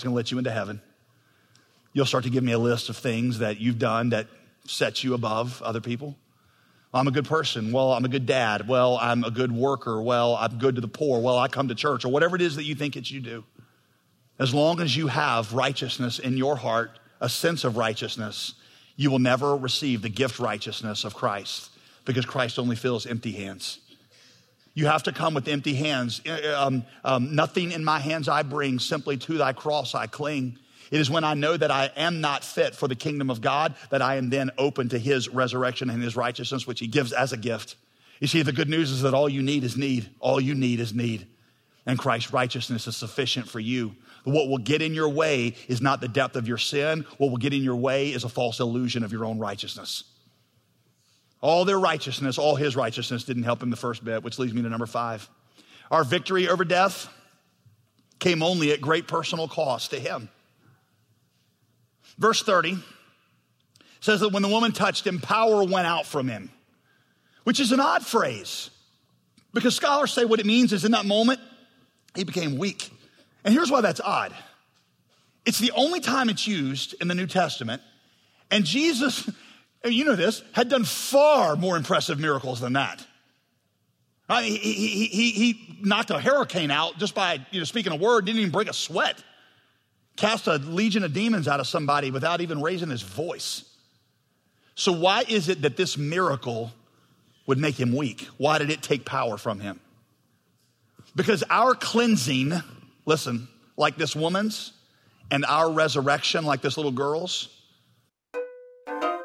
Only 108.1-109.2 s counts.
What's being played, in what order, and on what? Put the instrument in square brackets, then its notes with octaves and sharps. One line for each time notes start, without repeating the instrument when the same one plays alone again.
[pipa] B4
[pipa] D3 B3 [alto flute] C5
[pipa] E4 F4 D#5